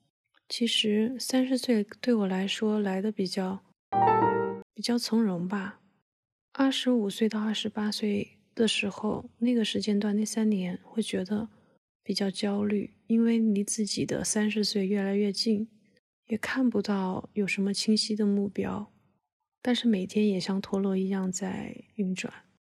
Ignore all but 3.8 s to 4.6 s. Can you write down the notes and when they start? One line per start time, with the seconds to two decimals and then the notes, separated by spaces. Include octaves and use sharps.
3.92 A#2 G3 G4 G5
4.02 A#5
4.07 A4 A5
4.21 A2 G3 A#4 A#5